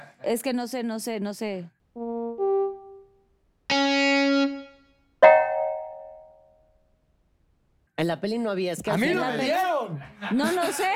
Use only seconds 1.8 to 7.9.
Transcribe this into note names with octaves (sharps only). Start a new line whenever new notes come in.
A#3
G4
C#4
C#5 D#5 F#5 G5 A#5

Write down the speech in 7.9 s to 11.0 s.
En la peli no había. Es que a al mí no me dieron. No, no sé.